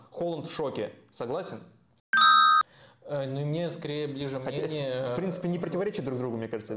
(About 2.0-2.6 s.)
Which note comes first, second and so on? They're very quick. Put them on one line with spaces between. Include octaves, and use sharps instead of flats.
G6 D#6 E6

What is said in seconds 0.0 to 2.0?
Холланд в шоке. Согласен?